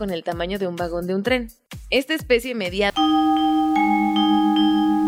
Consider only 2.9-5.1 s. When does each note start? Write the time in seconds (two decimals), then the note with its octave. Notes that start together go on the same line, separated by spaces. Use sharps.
2.96 D#4 G5
3.37 D#4
3.76 G#3 G#5
4.16 D#4
4.56 D#4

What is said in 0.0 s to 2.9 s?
con el tamaño de un vagón de un tren. Esta especie medía